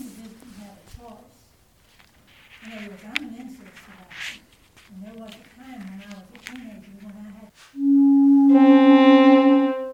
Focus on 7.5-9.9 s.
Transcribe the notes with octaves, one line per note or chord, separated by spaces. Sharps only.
C#4
C4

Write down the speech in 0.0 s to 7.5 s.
as if you have a choice. In other words, I'm an incest survivor, and there was a time when I was a teenager when I had